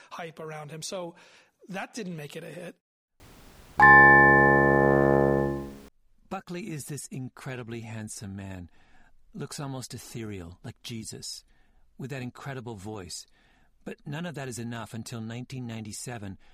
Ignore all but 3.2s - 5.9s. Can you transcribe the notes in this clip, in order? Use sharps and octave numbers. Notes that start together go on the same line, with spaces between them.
C#2 G#5 C6 A6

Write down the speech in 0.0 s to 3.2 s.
hype around him. So that didn't make it a hit.